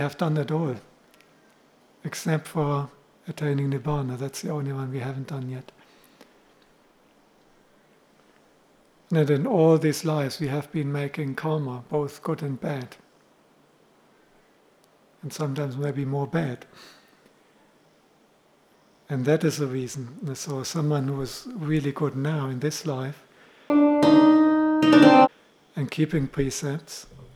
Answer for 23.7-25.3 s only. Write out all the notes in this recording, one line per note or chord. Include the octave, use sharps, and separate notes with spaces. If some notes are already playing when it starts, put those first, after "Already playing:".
Already playing: D4
D#4
D#4
D4
C4